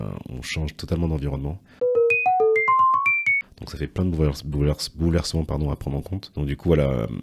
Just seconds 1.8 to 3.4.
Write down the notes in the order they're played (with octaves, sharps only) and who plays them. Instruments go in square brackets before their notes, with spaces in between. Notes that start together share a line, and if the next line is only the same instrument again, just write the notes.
[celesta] B4
A#4
D#7
F#5
A4
C7
C6
C6
C#6
D7
C#7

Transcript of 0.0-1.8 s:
on change totalement d'environnement.